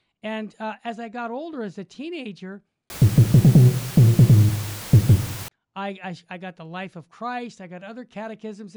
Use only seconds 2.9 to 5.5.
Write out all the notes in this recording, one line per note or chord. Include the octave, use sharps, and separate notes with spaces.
G2
G#2
A2
B2
B2
A#2
A2
A#2
A2
G#2
G2
F#2